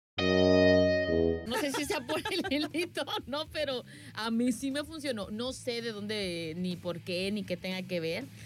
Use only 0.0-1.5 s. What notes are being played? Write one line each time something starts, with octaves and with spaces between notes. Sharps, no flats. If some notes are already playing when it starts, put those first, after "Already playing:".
F#2 D#5
E2